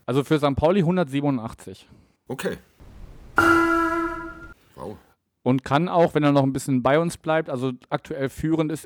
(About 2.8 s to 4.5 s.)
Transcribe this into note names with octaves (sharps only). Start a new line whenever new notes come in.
E4 F6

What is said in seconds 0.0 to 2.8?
Also für St. Pauli 187. Okay,